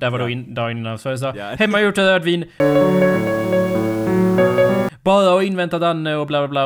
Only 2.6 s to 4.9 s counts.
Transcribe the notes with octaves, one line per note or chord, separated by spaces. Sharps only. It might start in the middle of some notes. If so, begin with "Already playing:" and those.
Already playing: D3 C#5
C#5
F#3
C#5
A2
C#5
F#3
C#5
A2
F#3
B2 C#5
C#5
G3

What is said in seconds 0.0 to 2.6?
Det var då Ja. in, dagen innan födelsedag. Ja. Hemmagjort rödvin.